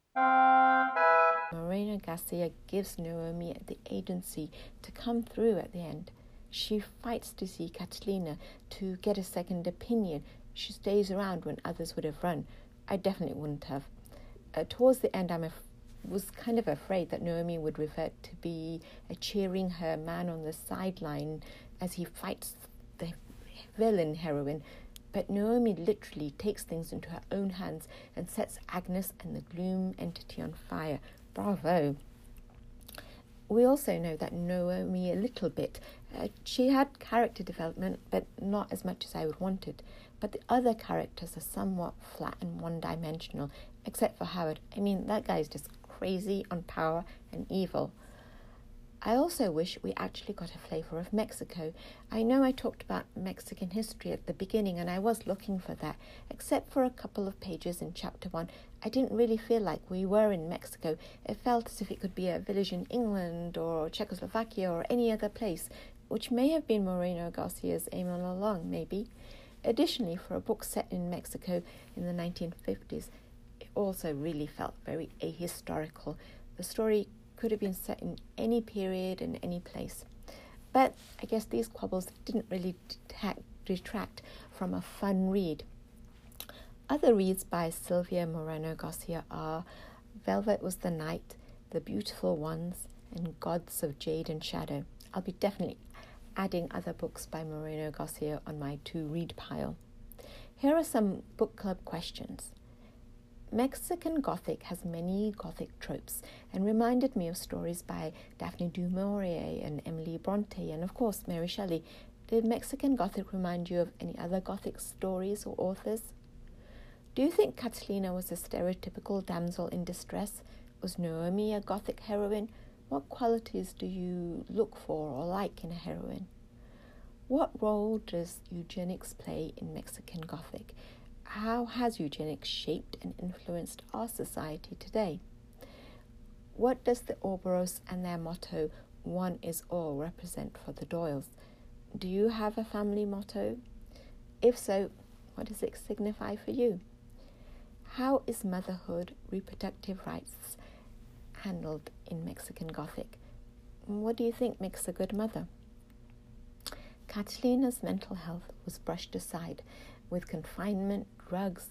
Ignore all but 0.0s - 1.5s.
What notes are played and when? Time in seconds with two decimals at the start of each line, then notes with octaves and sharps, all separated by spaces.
0.16 C4 F5 G5
0.96 B4 E5 G#5